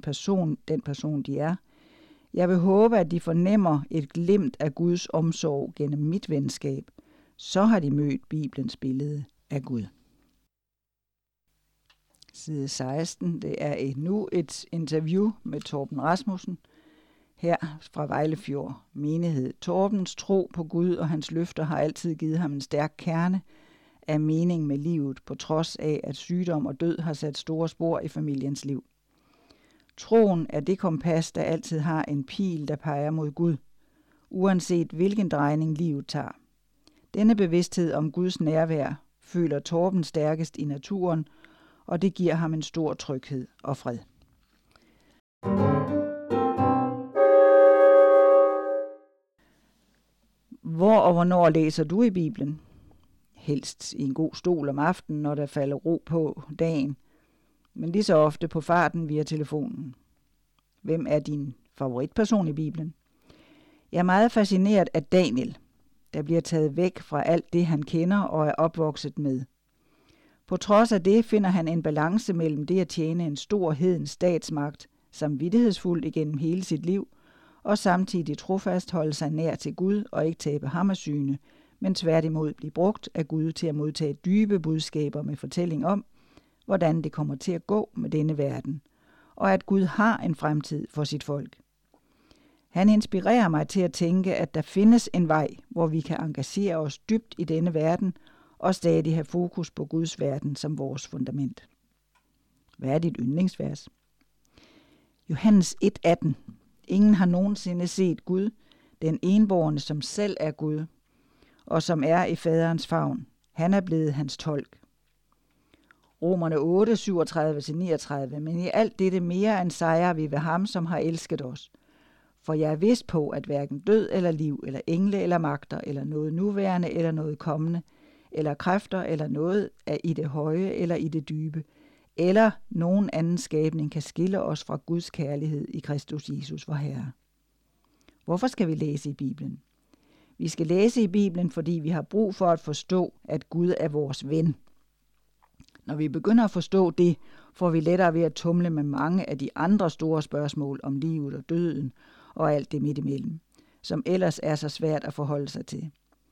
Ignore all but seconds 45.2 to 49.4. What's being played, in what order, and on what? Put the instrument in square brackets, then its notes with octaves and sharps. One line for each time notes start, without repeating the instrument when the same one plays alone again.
[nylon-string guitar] D#2 A#2 G3
A2 D3 C4 C#4 G#4
D4
C4 F4 A4 A#4
B2 C4 D4
[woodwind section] D#4 G4 G#4 C5 C#5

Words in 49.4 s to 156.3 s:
Hvor og hvornår læser du i Bibelen? Helst i en god stol om aftenen, når der falder ro på dagen, men lige så ofte på farten via telefonen. Hvem er din favoritperson i Bibelen? Jeg er meget fascineret af Daniel, der bliver taget væk fra alt det, han kender og er opvokset med. På trods af det finder han en balance mellem det at tjene en stor heden statsmagt, samvittighedsfuldt igennem hele sit liv, og samtidig trofast holde sig nær til Gud og ikke tabe ham af syne, men tværtimod blive brugt af Gud til at modtage dybe budskaber med fortælling om, hvordan det kommer til at gå med denne verden, og at Gud har en fremtid for sit folk. Han inspirerer mig til at tænke, at der findes en vej, hvor vi kan engagere os dybt i denne verden og stadig have fokus på Guds verden som vores fundament. Hvad er dit yndlingsvers? Johannes 1.18 Ingen har nogensinde set Gud, den enborne, som selv er Gud, og som er i faderens favn. Han er blevet hans tolk. Romerne 8, 37-39, men i alt dette mere end sejrer vi ved ham, som har elsket os. For jeg er vist på, at hverken død eller liv, eller engle eller magter, eller noget nuværende eller noget kommende, eller kræfter eller noget er i det høje eller i det dybe, eller nogen anden skabning kan skille os fra Guds kærlighed i Kristus Jesus, vor Herre. Hvorfor skal vi læse i Bibelen? Vi skal læse i Bibelen, fordi vi har brug for at forstå, at Gud er vores ven. Når vi begynder at forstå det, får vi lettere ved at tumle med mange af de andre store spørgsmål om livet og døden og alt det midt imellem, som ellers er så svært at forholde sig til.